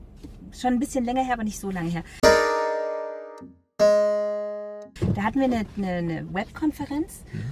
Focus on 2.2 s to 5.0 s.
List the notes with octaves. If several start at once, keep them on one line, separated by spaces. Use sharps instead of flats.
D4 D#4 G#4 A#4 B4 D5
G#3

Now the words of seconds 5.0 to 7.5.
Da hatten wir eine, eine, eine Webkonferenz mhm.